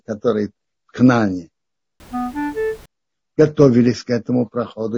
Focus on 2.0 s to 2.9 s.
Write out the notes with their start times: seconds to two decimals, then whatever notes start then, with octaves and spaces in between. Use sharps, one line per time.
2.13 B3
2.34 D4
2.55 A4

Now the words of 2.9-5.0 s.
готовились к этому проходу